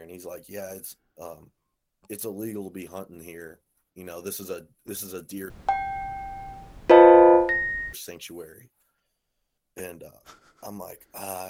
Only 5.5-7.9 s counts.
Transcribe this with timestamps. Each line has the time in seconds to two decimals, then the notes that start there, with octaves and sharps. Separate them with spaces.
5.69 G5
6.90 F4 B4 C5 D#5 A5
7.49 A#6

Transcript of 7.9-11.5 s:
sanctuary. And uh, I'm like, ah,